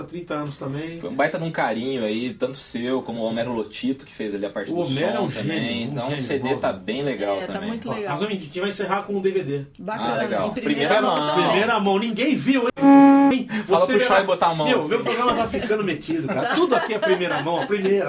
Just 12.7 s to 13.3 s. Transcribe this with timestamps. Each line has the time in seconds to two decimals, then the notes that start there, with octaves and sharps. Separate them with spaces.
12.80 C#4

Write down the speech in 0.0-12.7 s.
30 anos também. Foi um baita de um carinho aí, tanto seu como o Homero Lotito, que fez ali a parte O do Homero é um também. gênio, um então o CD bom. tá bem legal É, tá também. muito Ó, legal. nós vamos, a gente vai encerrar com um DVD. Bacana. Ah, legal. Primeira, Primeira mão. Primeira mão, ninguém viu,